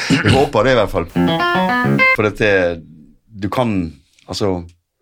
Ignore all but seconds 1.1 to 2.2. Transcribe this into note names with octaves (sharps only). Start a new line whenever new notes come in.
F2
E3
F4
F#3
B3
C#2
C5